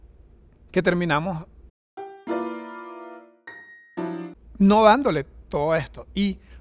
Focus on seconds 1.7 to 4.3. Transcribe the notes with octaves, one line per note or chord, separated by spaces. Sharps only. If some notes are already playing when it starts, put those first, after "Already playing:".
G4
A#3 E4 F4 B4 D5
A#6
F3 F#3 D4 E4